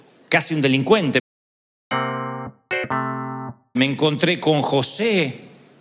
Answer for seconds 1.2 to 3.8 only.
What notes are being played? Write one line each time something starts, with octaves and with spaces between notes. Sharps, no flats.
C3 A#3 C4 F#5
F#4 A4 C5 D5
C3 A3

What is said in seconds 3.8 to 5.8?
Me encontré con José,